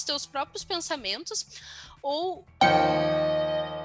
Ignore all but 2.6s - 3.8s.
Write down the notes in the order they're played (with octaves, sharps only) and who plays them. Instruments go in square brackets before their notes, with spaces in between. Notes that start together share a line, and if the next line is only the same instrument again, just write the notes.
[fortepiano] D#2 F3 [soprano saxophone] D#5 [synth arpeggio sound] G5 C#7